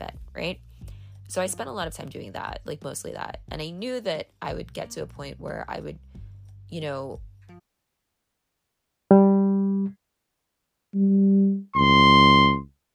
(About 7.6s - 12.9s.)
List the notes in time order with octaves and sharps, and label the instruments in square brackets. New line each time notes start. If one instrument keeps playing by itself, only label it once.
[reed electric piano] G3
[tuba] G3
[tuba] C#2 [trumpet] C6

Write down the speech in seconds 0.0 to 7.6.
bed, right? So I spent a lot of time doing that, like mostly that. And I knew that I would get to a point where I would, you know,